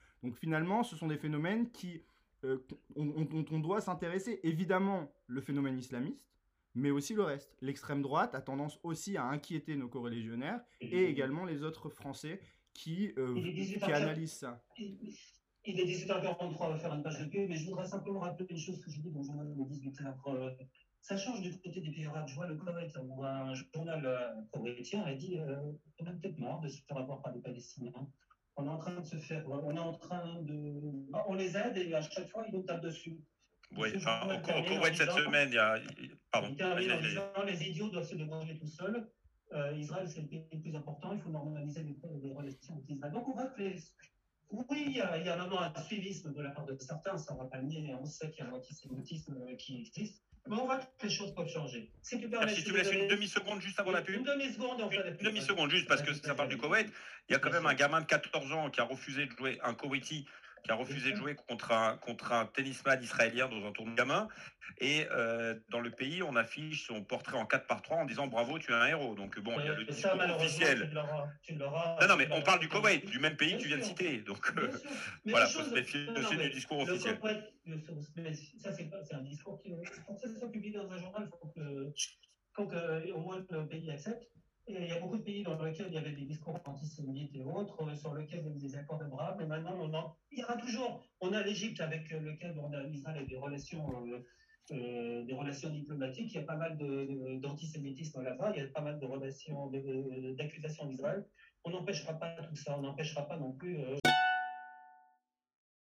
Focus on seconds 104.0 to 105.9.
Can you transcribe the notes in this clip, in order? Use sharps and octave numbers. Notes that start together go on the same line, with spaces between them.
F#5 A5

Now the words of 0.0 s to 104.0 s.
Donc finalement, ce sont des phénomènes qui, euh, dont on doit s'intéresser. Évidemment, le phénomène islamiste, mais aussi le reste. L'extrême droite a tendance aussi à inquiéter nos corréligionnaires et également les autres Français qui, euh, qui analysent ça. Il est 18h43, on va faire une page de pub, mais je voudrais simplement rappeler une chose que j'ai dit dans le journal le 18 h Ça change du côté des pays arabes. Je vois le Koweït, où un journal euh, koweïtien a dit euh, on a peut-être marre de se faire avoir par les Palestiniens. On est en train de se faire. On est en train de. On les aide et à chaque fois, ils nous tapent dessus. Oui, enfin, au, Koweït cette semaine, il y a. Pardon. les idiots doivent se débrouiller tout seuls. Euh, Israël, c'est le pays le plus important. Il faut normaliser les, relations avec Israël. Donc, on voit que les, oui, il y, a, il y a maintenant un suivisme de la part de certains, ça ne va pas le nier. On sait qu'il y a un antisémitisme euh, qui existe. Mais on voit que les choses peuvent changer. Si tu, permets, si tu me laisses une demi-seconde juste avant la pub. Une demi-seconde, en fait. Une demi-seconde, juste parce que ça parle du Koweït. Il y a quand même un gamin de 14 ans qui a refusé de jouer, un Koweïti qui a refusé de jouer contre un, contre un tennisman israélien dans un tournoi gamin. Et euh, dans le pays, on affiche son portrait en 4 par 3 en disant bravo, tu es un héros. Donc bon, il y a le discours officiel. non, non, mais on parle du Koweït, du même pays que tu viens de citer. Donc euh, voilà, il faut se méfier aussi du discours officiel. ça, c'est un discours qui. Pour que ça soit publié dans un journal, il faut que, faut que au moins le pays accepte. Il y a beaucoup de pays dans lesquels il y avait des discours antisémites et autres, euh, sur lesquels il y avait des accords de bras, mais maintenant, on en, il y aura toujours. On a l'Égypte avec euh, lequel on a Israël des relations, euh, des relations diplomatiques. Il y a pas mal d'antisémitisme là-bas, il y a pas mal de relations, d'accusations d'Israël. On n'empêchera pas tout ça, on n'empêchera pas non plus